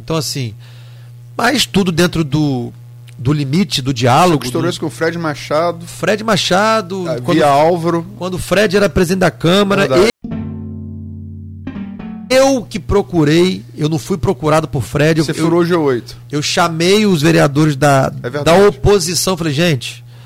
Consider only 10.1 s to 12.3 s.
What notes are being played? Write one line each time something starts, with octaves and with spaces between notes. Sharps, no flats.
A#3
F#2 D3 A3 C4
C4
G3 A#3
F#3 A3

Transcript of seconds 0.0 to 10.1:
Então, assim. Mas tudo dentro do, do limite, do diálogo. Você do... isso com o Fred Machado. Fred Machado. Ah, quando, Álvaro. Quando o Fred era presidente da Câmara, Verdade.